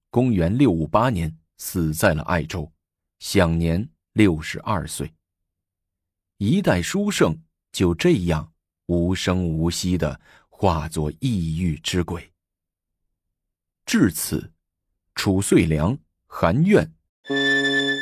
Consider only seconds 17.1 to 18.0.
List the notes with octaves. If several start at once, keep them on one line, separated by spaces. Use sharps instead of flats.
C#3 A6